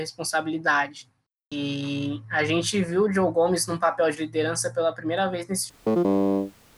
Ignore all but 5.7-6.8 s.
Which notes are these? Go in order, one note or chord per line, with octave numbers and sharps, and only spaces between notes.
A2
F3
G2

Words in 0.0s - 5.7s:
responsabilidade. E a gente viu o Joe Gomes num papel de liderança pela primeira vez nesse